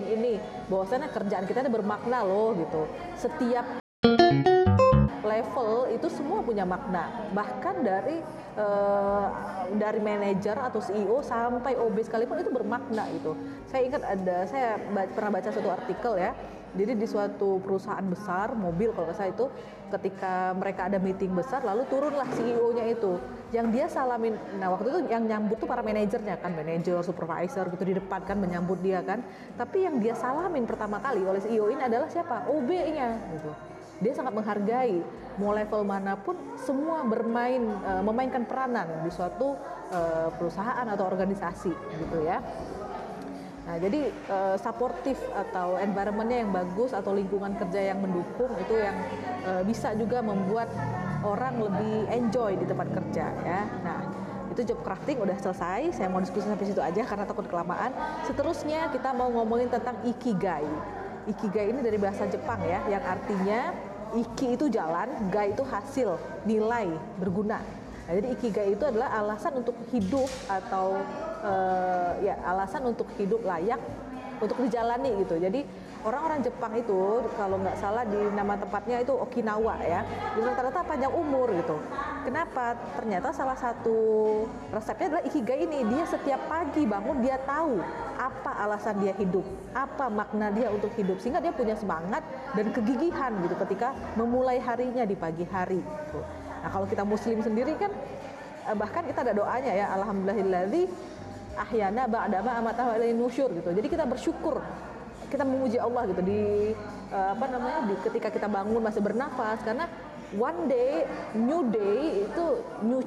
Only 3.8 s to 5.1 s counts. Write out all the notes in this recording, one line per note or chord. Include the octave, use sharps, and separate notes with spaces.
A#3
F4
C#3
F#4
G2
C5
C#2